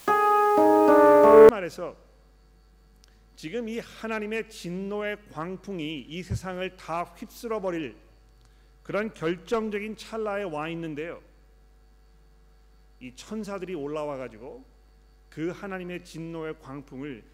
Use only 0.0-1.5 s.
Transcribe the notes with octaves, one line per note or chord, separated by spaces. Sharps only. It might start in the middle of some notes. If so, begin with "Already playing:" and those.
G#4
D#4
D4
A3